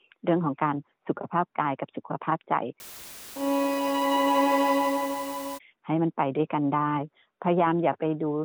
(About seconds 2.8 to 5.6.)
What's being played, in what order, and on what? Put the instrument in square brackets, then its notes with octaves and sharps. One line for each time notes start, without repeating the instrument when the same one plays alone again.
[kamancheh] C#4 B5